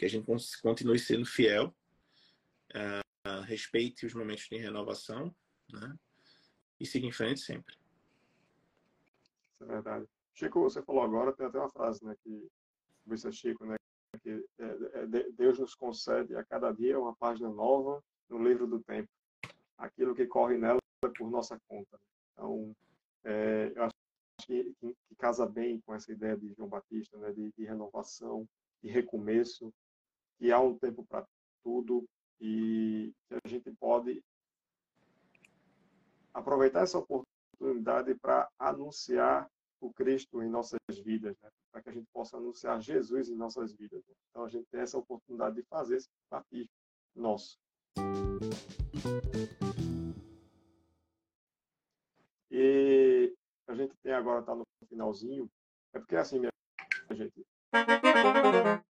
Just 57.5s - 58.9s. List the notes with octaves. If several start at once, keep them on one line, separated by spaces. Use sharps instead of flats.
A#3 C#4
A#3 C#4
C4 D#4
A#3 C#4
G#3 C4
A#3 C#4
G#3 C4
F#3 A#3
F3 G#3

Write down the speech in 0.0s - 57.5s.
a gente continue sendo fiel, uh, respeite os momentos de renovação né? e siga em frente sempre. Isso é verdade. Chico, você falou agora, tem até uma frase, né, que o Chico, né, que é, é, Deus nos concede a cada dia uma página nova no livro do tempo. Aquilo que corre nela é por nossa conta. Então, é, eu acho que, que, que, casa bem com essa ideia de João Batista, né, de, de renovação, de recomeço, que há um tempo para tudo e que a gente pode aproveitar essa oportunidade para anunciar o Cristo em nossas vidas, né? para que a gente possa anunciar Jesus em nossas vidas. Né? Então a gente tem essa oportunidade de fazer esse desafio nosso. E a gente tem agora, está no finalzinho, é porque assim, minha gente,